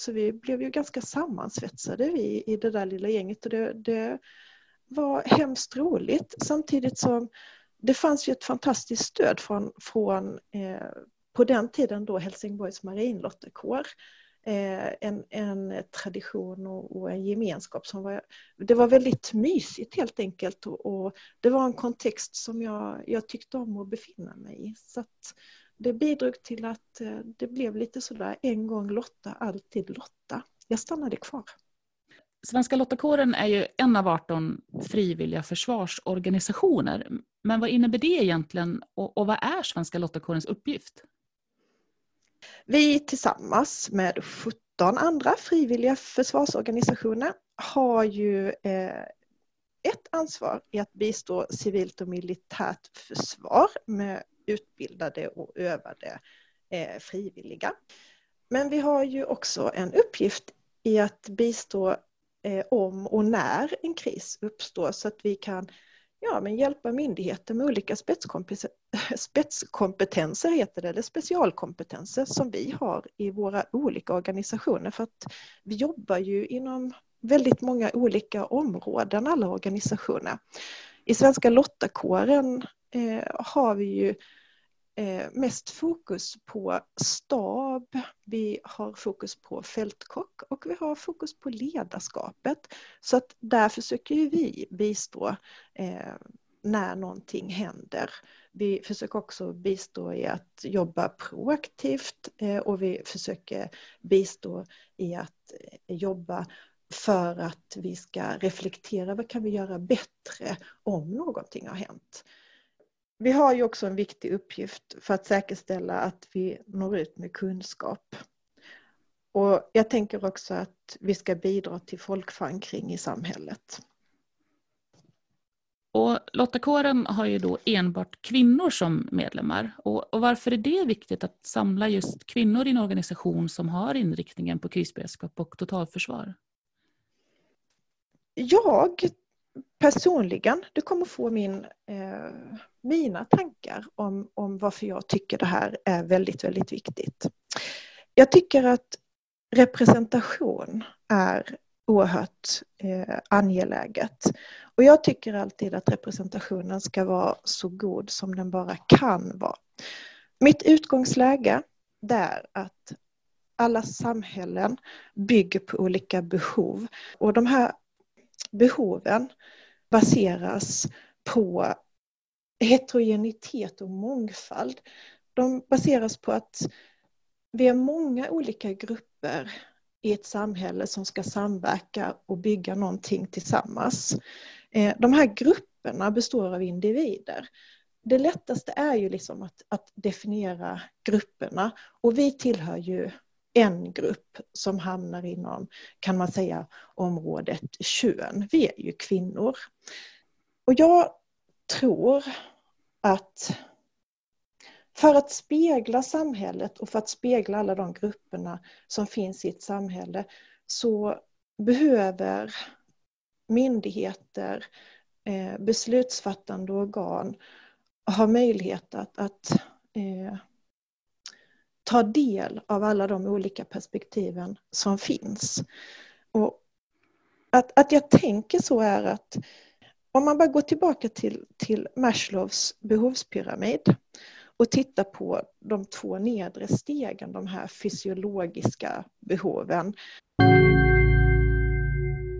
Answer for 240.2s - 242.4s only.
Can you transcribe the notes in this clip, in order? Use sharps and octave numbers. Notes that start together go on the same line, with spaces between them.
A1 C#3 F#4 G6 C7